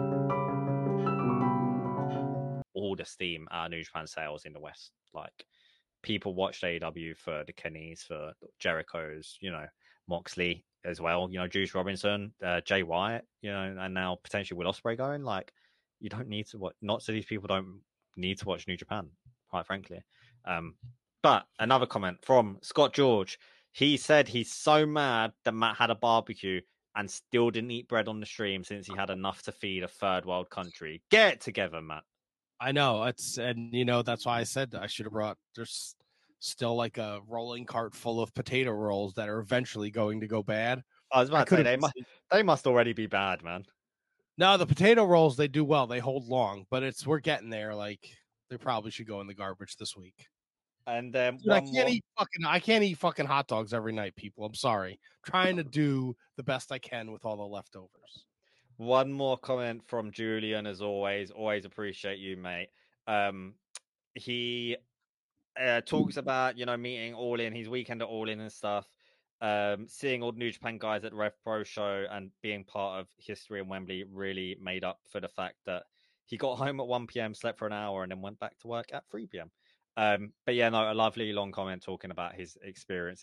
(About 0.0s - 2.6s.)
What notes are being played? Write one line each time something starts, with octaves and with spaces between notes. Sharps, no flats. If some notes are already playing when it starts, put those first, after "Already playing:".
Already playing: C#3 G3 E6
C#3
C#3 B5 D6
C#3
C#3
G3
G3 E6
B2 D6
C#6
B2 G5 B5
B2
B2
B5
C#3 F#5 A5
C#3
C#3